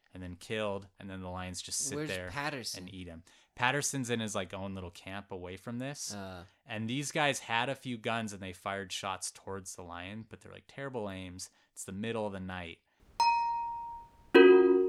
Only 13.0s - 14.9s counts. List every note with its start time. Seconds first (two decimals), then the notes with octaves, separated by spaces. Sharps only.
13.20 A#5
14.35 C#4 F4 F#4 A#4